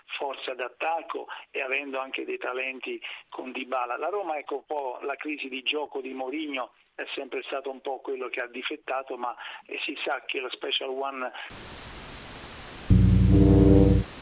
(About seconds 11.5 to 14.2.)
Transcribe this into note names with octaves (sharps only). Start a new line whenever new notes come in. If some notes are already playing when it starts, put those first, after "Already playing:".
A#1 F#2
G2 D#3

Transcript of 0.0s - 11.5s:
forza d'attacco e avendo anche dei talenti con Dybala. La Roma ecco un po' la crisi di gioco di Mourinho è sempre stato un po' quello che ha difettato, ma eh, si sa che lo Special One